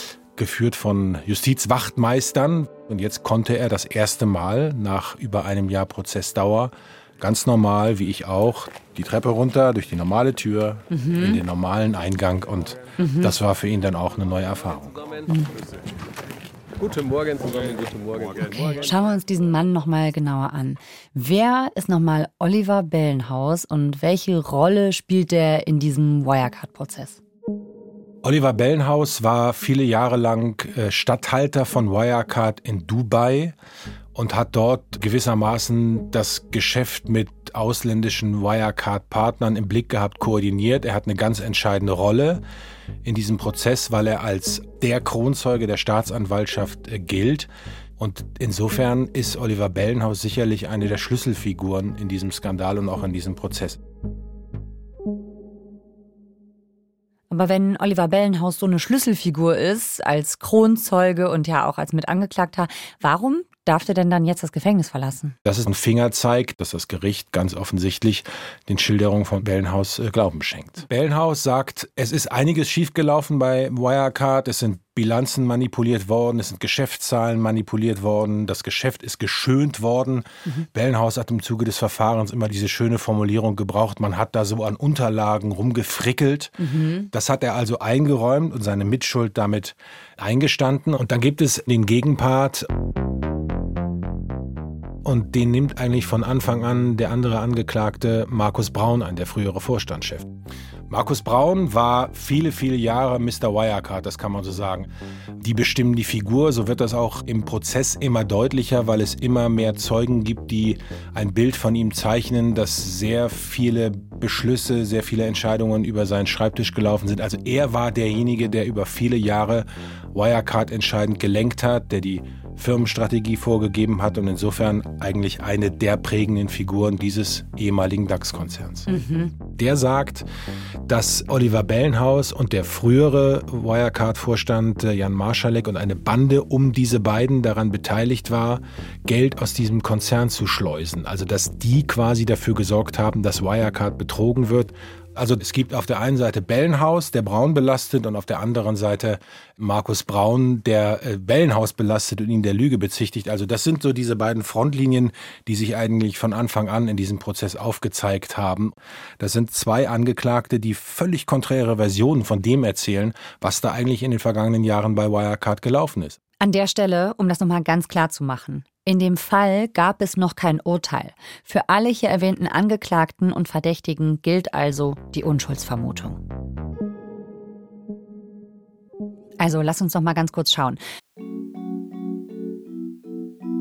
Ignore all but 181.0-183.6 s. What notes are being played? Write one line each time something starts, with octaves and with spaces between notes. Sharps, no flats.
F#3 A3 C#4 F#4 A4
F#3 A3 C#4 F#4
F#3 A3 C#4 F#4
F#3 A3 C#4 F#4 A4
F#3 B3 E4
F#3 B3 E4 A4
F#3 B3 E4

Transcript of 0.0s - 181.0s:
geführt von Justizwachtmeistern. Und jetzt konnte er das erste Mal nach über einem Jahr Prozessdauer ganz normal, wie ich auch, die Treppe runter, durch die normale Tür, mhm. in den normalen Eingang. Und mhm. das war für ihn dann auch eine neue Erfahrung. Mhm. Guten Morgen zusammen, guten Morgen. Okay, schauen wir uns diesen Mann nochmal genauer an. Wer ist nochmal Oliver Bellenhaus und welche Rolle spielt er in diesem Wirecard-Prozess? Oliver Bellenhaus war viele Jahre lang äh, Statthalter von Wirecard in Dubai und hat dort gewissermaßen das Geschäft mit ausländischen Wirecard-Partnern im Blick gehabt, koordiniert. Er hat eine ganz entscheidende Rolle in diesem Prozess, weil er als der Kronzeuge der Staatsanwaltschaft äh, gilt. Und insofern ist Oliver Bellenhaus sicherlich eine der Schlüsselfiguren in diesem Skandal und auch in diesem Prozess. Aber wenn Oliver Bellenhaus so eine Schlüsselfigur ist, als Kronzeuge und ja auch als Mitangeklagter, warum darf der denn dann jetzt das Gefängnis verlassen? Das ist ein Fingerzeig, dass das Gericht ganz offensichtlich den Schilderungen von Bellenhaus äh, Glauben schenkt. Bellenhaus sagt, es ist einiges schiefgelaufen bei Wirecard, es sind Bilanzen manipuliert worden, es sind Geschäftszahlen manipuliert worden, das Geschäft ist geschönt worden. Mhm. Bellenhaus hat im Zuge des Verfahrens immer diese schöne Formulierung gebraucht, man hat da so an Unterlagen rumgefrickelt. Mhm. Das hat er also eingeräumt und seine Mitschuld damit eingestanden. Und dann gibt es den Gegenpart. Und den nimmt eigentlich von Anfang an der andere Angeklagte Markus Braun ein, der frühere Vorstandschef. Markus Braun war viele, viele Jahre Mr. Wirecard, das kann man so sagen. Die bestimmen die Figur, so wird das auch im Prozess immer deutlicher, weil es immer mehr Zeugen gibt, die ein Bild von ihm zeichnen, dass sehr viele Beschlüsse, sehr viele Entscheidungen über seinen Schreibtisch gelaufen sind. Also er war derjenige, der über viele Jahre Wirecard entscheidend gelenkt hat, der die Firmenstrategie vorgegeben hat und insofern eigentlich eine der prägenden Figuren dieses ehemaligen DAX-Konzerns. Mhm. Der sagt, dass Oliver Bellenhaus und der frühere Wirecard-Vorstand äh, Jan Marschalek und eine Bande um diese beiden daran beteiligt war, Geld aus diesem Konzern zu schleusen. Also dass die quasi dafür gesorgt haben, dass Wirecard betrogen wird also es gibt auf der einen Seite Bellenhaus, der Braun belastet, und auf der anderen Seite Markus Braun, der äh, Bellenhaus belastet und ihn der Lüge bezichtigt. Also das sind so diese beiden Frontlinien, die sich eigentlich von Anfang an in diesem Prozess aufgezeigt haben. Das sind zwei Angeklagte, die völlig konträre Versionen von dem erzählen, was da eigentlich in den vergangenen Jahren bei Wirecard gelaufen ist. An der Stelle, um das nochmal ganz klar zu machen. In dem Fall gab es noch kein Urteil. Für alle hier erwähnten Angeklagten und Verdächtigen gilt also die Unschuldsvermutung. Also lass uns noch mal ganz kurz schauen.